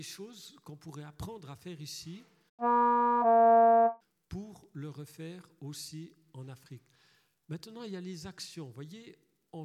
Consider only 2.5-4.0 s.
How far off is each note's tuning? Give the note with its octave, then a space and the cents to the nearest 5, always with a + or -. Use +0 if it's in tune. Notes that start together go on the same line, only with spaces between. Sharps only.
A#3 +45
A#3 -30